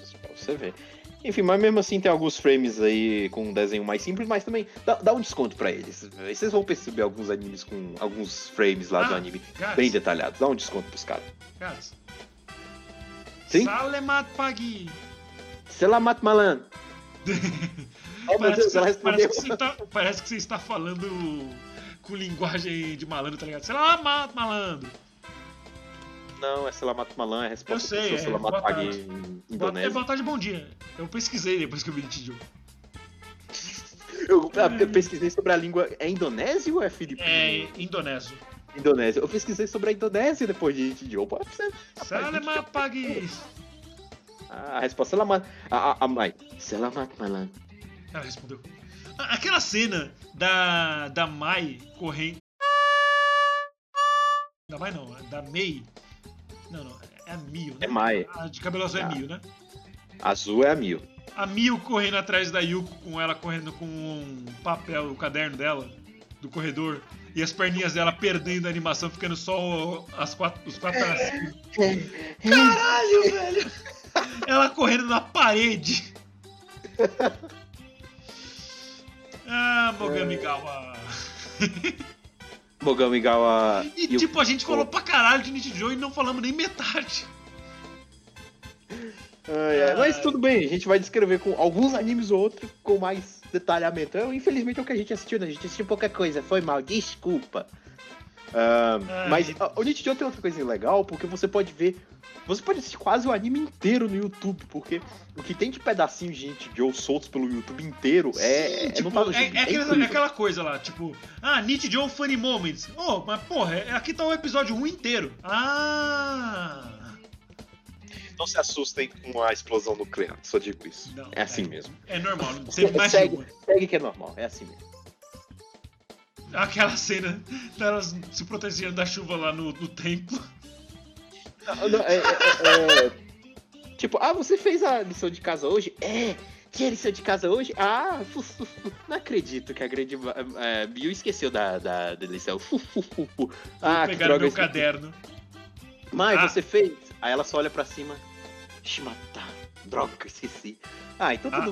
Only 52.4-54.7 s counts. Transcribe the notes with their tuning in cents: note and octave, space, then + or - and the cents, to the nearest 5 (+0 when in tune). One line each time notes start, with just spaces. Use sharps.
D5 -35
D5 -20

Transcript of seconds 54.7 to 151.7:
Da Mai não, da Mei. Não, não, é a Mio, né? É Mai. A de cabelo azul é Ah. Mio, né? Azul é a mil. A Mio correndo atrás da Yuko, com ela correndo com um papel, o caderno dela, do corredor. e as perninhas dela perdendo a animação, ficando só as quatro, os quatro. Caralho, velho! Ela correndo na parede. Ah, Mogamigawa. Mogamigawa. E, e tipo, a gente falou pra caralho de Nichijou e não falamos nem metade. Ai, ai, mas tudo bem, a gente vai descrever com alguns animes ou outros com mais detalhamento. Eu, infelizmente é o que a gente assistiu, né? A gente assistiu pouca coisa, foi mal, desculpa. Ai. mas o Nichijou tem outra coisa legal, porque você pode ver. Você pode assistir quase o anime inteiro no YouTube, porque o que tem de pedacinhos de Nichijou soltos pelo YouTube inteiro é. Sim, é, tipo, tá é, gibi, é aquela, é aquela coisa lá, tipo, ah, Nichijou Funny Moments. Oh, mas porra, é- aqui tá o episódio 1 inteiro. Ah! Não se assustem com a explosão nuclear, só digo isso. Não, é assim é. mesmo. É normal, não teve mais Segue, segue que é normal, é assim mesmo. Aquela cena delas se protegendo da chuva lá no, no templo. Não, não, é- é- é- é- tipo, ah, você fez a lição de casa hoje? É! Tinha lição de casa hoje? Ah, fu, fu, fu. não acredito que a grande é, Bill esqueceu da, da, da lição. Fu, fu, fu, fu. Ah, que pegaram droga. meu caderno. Mãe, Ah. você fez? Aí ela só olha pra cima. Shimata. Droga, esqueci. Ah, então todo Ah.